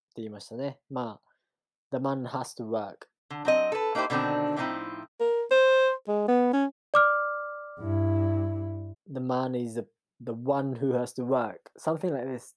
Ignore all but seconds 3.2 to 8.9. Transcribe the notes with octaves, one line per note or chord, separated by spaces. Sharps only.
D3
F#3 C4 D#5
A4 B4
A#3 D#4 E4 G4 C5
B2 D3 D#3 C4 D4
A2 D3 F3 C4 D#4 E4
A#4
C5
G#3
B3
C#4
D5 D6 F6
G2 E4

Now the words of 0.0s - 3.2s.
言いましたね。まあ、the man has to work.